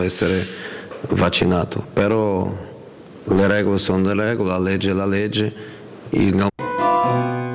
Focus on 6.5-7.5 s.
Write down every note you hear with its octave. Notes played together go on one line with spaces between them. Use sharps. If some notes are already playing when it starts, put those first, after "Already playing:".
B4 C5
F4 E5 F5 D6
B2 C4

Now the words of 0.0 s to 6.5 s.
essere vaccinato, però le regole sono le regole, la legge è la legge. E nel